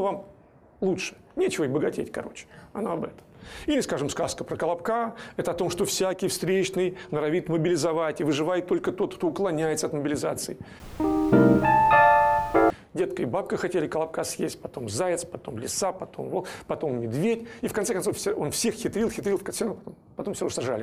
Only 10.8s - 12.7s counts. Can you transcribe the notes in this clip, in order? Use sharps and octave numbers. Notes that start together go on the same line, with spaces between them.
D#4 G4
C3 G3 A3 D#4 E4 A#4
D#5 G#5 A5
D5 F5 A5 D#6
E4 G4 A4 C#5 F5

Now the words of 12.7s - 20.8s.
Детка и бабка хотели Колобка съесть, потом заяц, потом лиса, потом волк, потом медведь. И в конце концов он всех хитрил, хитрил, в конце, потом, потом все сажали.